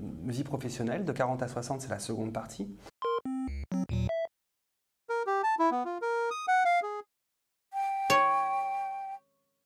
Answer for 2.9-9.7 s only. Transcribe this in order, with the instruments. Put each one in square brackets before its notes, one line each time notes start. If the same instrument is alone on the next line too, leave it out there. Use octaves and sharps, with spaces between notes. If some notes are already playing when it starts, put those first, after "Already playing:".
[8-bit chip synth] A#4 C6
C4
C#2
F#3 C4
D#2 A#2 F#3
E5
[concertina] A#4
G4
A5
E4
B3
F4
A#4
D#6
F#5
F5
G#4
[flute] G5
[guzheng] C#5